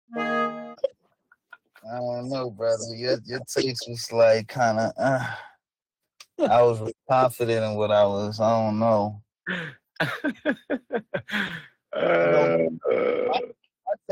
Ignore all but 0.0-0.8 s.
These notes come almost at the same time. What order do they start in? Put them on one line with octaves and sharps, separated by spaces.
A#3 D#3 G#4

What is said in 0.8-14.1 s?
don't know, brother. Your your takes was like kind of. Uh, I was confident in what I was. I don't know. uh, I,